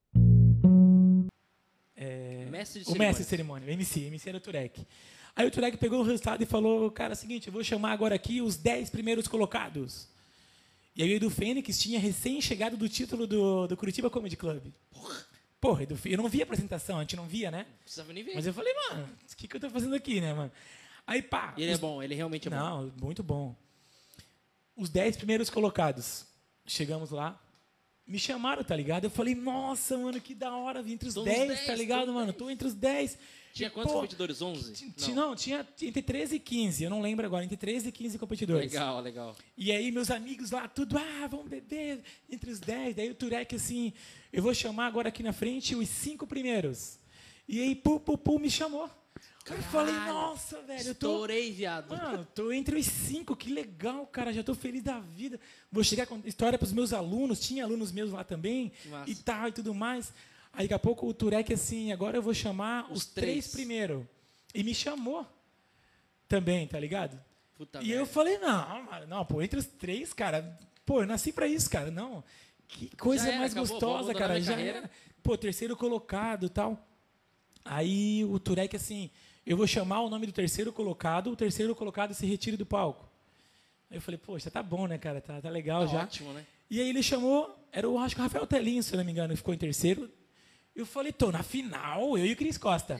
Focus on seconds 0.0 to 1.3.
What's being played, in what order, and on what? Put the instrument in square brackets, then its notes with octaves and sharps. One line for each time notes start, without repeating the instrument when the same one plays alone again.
[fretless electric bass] A#1
F#3